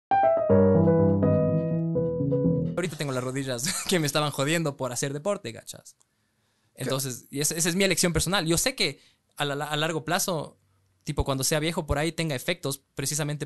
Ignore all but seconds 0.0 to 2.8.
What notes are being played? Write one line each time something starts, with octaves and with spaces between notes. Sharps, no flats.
G5
E5
D#5
G2 A#4 C#5
E3
B4
G2
G#1 B4 D#5
E3
E3
E1 B4
C#3
B4
E1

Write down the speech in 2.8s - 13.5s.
ahorita tengo las rodillas que me estaban jodiendo por hacer deporte, ¿cachas? Entonces, y esa, esa es mi elección personal. Yo sé que a, la- a largo plazo, tipo cuando sea viejo, por ahí tenga efectos precisamente